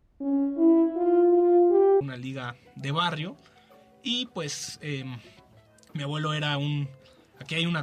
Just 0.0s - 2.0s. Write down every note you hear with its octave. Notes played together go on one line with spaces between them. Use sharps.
C#4
E4
F4
F4
G4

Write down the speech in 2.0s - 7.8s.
una liga de barrio. Y pues eh, mi abuelo era un... Aquí hay una